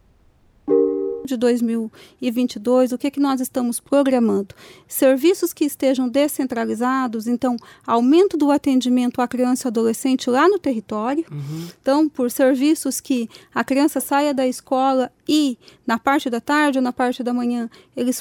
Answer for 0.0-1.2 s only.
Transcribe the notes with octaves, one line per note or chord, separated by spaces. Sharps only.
D4 G4 A#4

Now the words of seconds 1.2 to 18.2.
de 2022, o que, que nós estamos programando? Serviços que estejam descentralizados, então, aumento do atendimento à criança e adolescente lá no território. Uhum. Então, por serviços que a criança saia da escola e, na parte da tarde ou na parte da manhã, eles